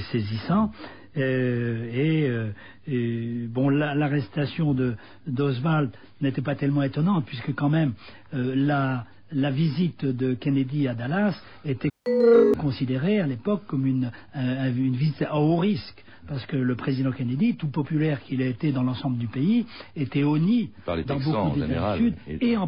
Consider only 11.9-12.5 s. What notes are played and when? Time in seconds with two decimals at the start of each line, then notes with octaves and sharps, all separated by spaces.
12.06 A#3 B4
12.20 A#4
12.34 C#4 G#4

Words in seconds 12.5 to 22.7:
considérée à l'époque comme une, une visite à haut risque parce que le président Kennedy, tout populaire qu'il a été dans l'ensemble du pays, était honni dans beaucoup d'États du Sud, et... en